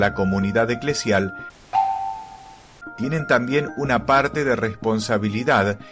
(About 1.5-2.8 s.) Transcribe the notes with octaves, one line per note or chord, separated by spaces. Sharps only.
F#5 G5 A5